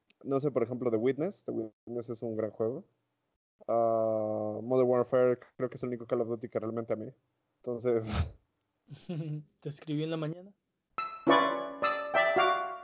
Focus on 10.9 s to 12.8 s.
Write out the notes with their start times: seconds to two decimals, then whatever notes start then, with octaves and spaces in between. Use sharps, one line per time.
10.98 E6
11.27 C#4 E4 F4 B4 D5 C#6
11.82 D5 D#6 E6
12.14 D5 E5 G5
12.36 F#4 F5 D6